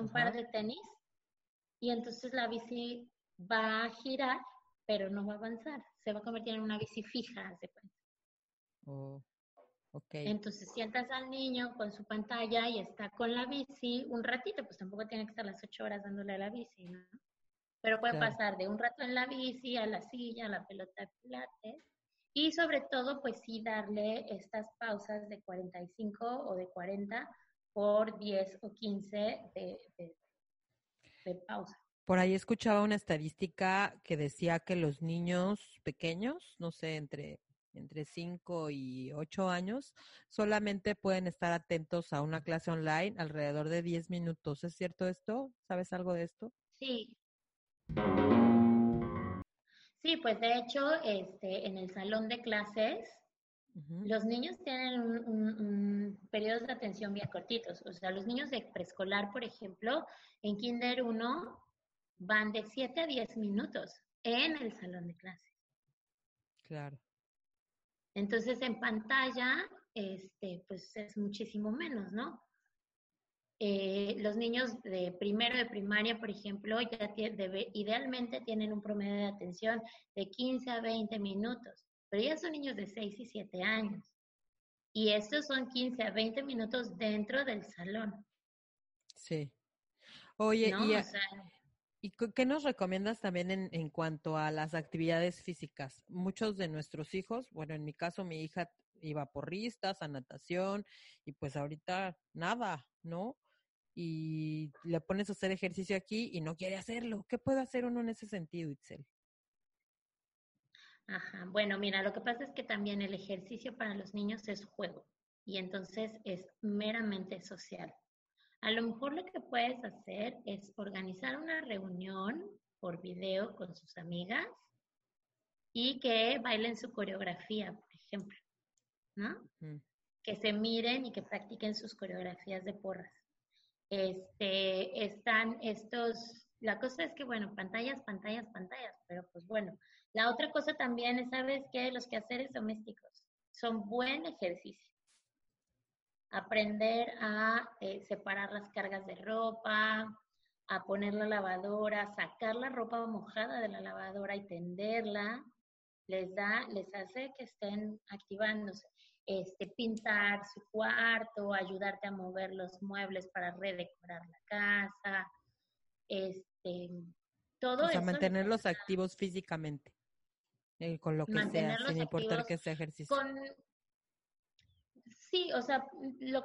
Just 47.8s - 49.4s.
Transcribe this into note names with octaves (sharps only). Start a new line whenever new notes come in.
F#2
G#2
F#2
G#2
A#2
A#2
G#2
F#2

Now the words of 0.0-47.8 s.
un par de tenis, y entonces la bici va a girar, pero no va a avanzar. Se va a convertir en una bici fija, se cuenta. Oh. Okay. Entonces sientas al niño con su pantalla y está con la bici un ratito, pues tampoco tiene que estar las ocho horas dándole a la bici, ¿no? Pero puede pasar de un rato en la bici a la silla, a la pelota de pilates. Y sobre todo, pues sí darle estas pausas de 45 o de 40 por 10 o 15 de, de pausa. Por ahí escuchaba una estadística que decía que los niños pequeños, no sé, entre entre 5 y 8 años, solamente pueden estar atentos a una clase online alrededor de 10 minutos. ¿Es cierto esto? ¿Sabes algo de esto? Sí.